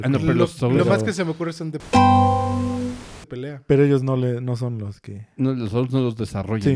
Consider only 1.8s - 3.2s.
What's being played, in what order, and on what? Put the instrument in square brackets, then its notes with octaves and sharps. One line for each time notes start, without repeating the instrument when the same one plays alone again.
[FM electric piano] G2 B3 B4 [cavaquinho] C5 G5 B5